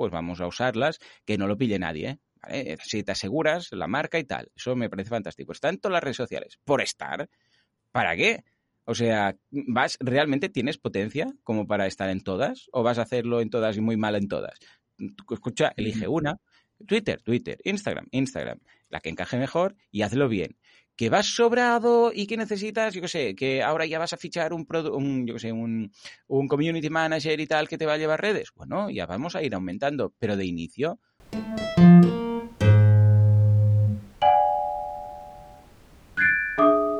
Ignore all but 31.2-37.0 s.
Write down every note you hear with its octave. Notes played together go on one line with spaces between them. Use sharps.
A3
E5
F3
A#3
G#2
D5 F#5 G#5 F#7
F#6 G#6 A6 C7 D7
D4 G#4 E5 D6 D#6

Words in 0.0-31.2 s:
pues vamos a usarlas, que no lo pille nadie. ¿vale? Si te aseguras la marca y tal, eso me parece fantástico. Está en todas las redes sociales. Por estar, ¿para qué? O sea, ¿vas, ¿realmente tienes potencia como para estar en todas? ¿O vas a hacerlo en todas y muy mal en todas? Escucha, elige una. Twitter, Twitter, Instagram, Instagram, la que encaje mejor y hazlo bien que vas sobrado y que necesitas, yo qué sé, que ahora ya vas a fichar un, un yo qué sé, un, un community manager y tal que te va a llevar redes. Bueno, ya vamos a ir aumentando, pero de inicio,